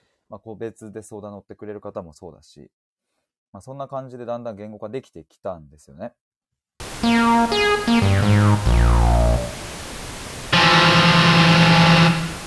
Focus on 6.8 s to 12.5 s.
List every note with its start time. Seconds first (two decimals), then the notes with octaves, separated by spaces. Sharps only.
7.03 A#3
7.52 G#4
7.88 A#3
8.02 G2
8.22 G#2
8.66 A#1
10.53 E3 F3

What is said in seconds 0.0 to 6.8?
まあ、個別で相談乗ってくれる方もそうだし、まあ、そんな感じでだんだん言語化できてきたんですよね。